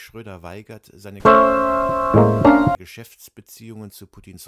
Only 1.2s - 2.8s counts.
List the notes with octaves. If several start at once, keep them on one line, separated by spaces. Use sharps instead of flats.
A3 C#4 C5 E5
A2 G#3 A#3
A#3 C#4 D4 F5 A#5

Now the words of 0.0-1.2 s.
Schröder weigert, seine